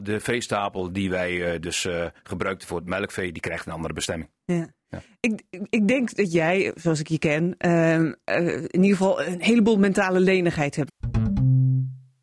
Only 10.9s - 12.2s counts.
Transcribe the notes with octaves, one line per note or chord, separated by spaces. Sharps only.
A#2
A2
G3
C3